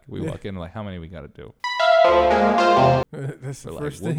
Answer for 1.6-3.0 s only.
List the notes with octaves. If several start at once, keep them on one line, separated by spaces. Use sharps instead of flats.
B5
E5 F5
D2 F3
G#3 A#3
F4 C5
E2 C3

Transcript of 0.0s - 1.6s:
We walk in like how many we got to do.